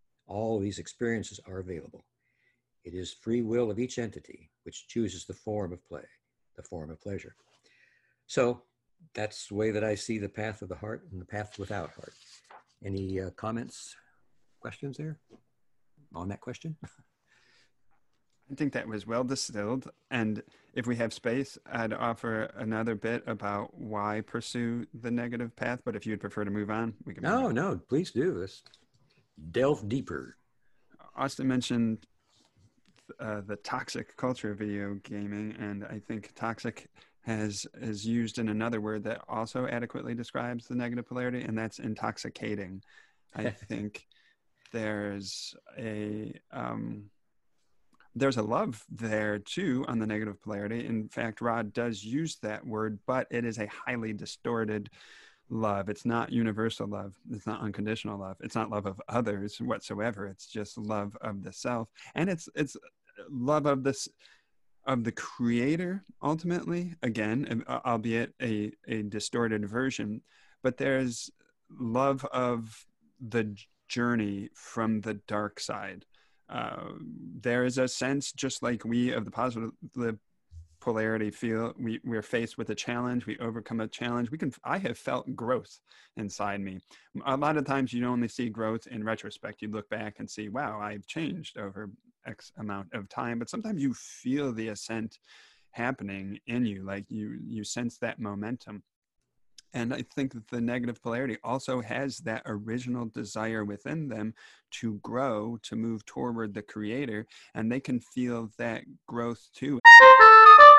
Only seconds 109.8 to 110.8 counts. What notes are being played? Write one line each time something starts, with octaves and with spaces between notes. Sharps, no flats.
A#5
C5
A4
D#6
D5